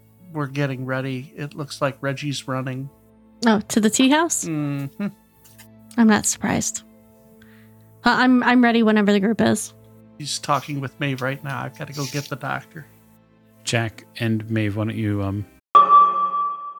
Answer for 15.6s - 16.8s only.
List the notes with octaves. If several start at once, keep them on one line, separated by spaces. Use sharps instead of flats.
D6